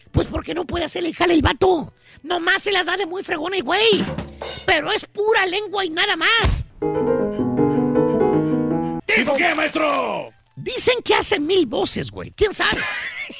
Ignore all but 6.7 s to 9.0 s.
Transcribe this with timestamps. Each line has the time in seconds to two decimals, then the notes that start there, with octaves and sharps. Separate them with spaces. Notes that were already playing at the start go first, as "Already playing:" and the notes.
6.82 D#3 G#4 A#4
6.94 A4 B4
7.01 B3
7.07 A#4 C5
7.19 G#3
7.39 B2
7.57 D3 G#4 A#4
7.76 B3
7.95 D#3 A4 B4
8.14 A3
8.20 F#4 G#4
8.33 D#3
8.51 B3
8.71 E3